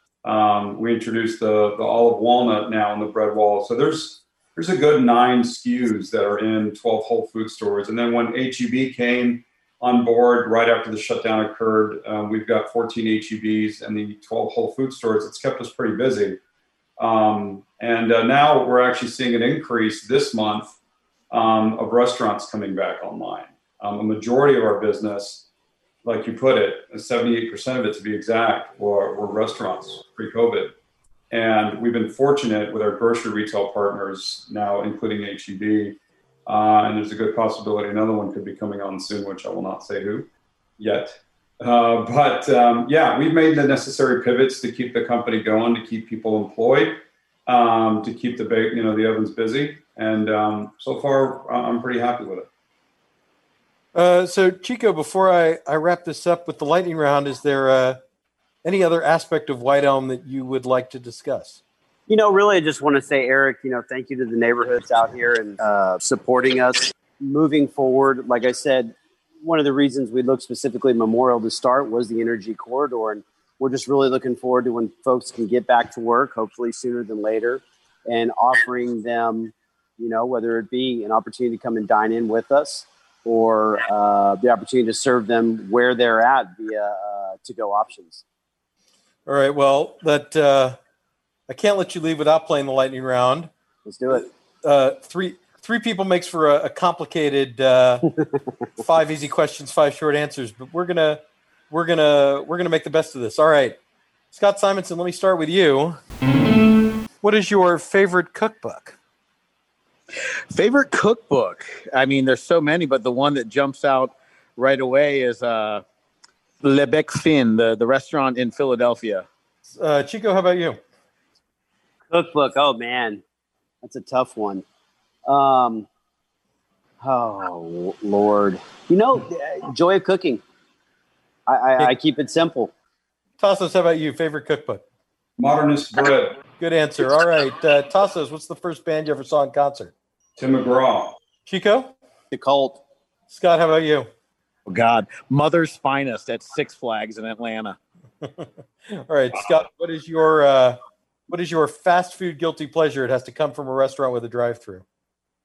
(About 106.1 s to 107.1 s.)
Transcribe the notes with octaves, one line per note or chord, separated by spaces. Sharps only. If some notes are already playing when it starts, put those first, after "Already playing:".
C3
C#4
D#3
A#2
A3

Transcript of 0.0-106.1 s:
Um, we introduced the the olive walnut now in the bread wall. So there's there's a good nine SKUs that are in 12 Whole Food stores. And then when HEB came on board right after the shutdown occurred, um, we've got 14 HEBs and the 12 Whole Food stores. It's kept us pretty busy. Um, and uh, now we're actually seeing an increase this month um, of restaurants coming back online. Um, a majority of our business, like you put it, 78% of it to be exact, were, were restaurants pre COVID. And we've been fortunate with our grocery retail partners now, including HEB. Uh, and there's a good possibility another one could be coming on soon, which I will not say who yet. Uh, but um, yeah, we've made the necessary pivots to keep the company going, to keep people employed, um, to keep the you know the ovens busy, and um, so far I'm pretty happy with it. Uh, so, Chico, before I, I wrap this up with the lightning round, is there any other aspect of White Elm that you would like to discuss? You know, really, I just want to say, Eric, you know, thank you to the neighborhoods out here and uh, supporting us moving forward. Like I said, one of the reasons we looked specifically Memorial to start was the energy corridor. And we're just really looking forward to when folks can get back to work, hopefully sooner than later, and offering them, you know, whether it be an opportunity to come and dine in with us or uh, the opportunity to serve them where they're at via uh, to go options. All right. Well, that uh, I can't let you leave without playing the lightning round. Let's do it. Uh, three three people makes for a, a complicated uh, five easy questions, five short answers. But we're gonna we're gonna we're gonna make the best of this. All right. Scott Simonson, let me start with you.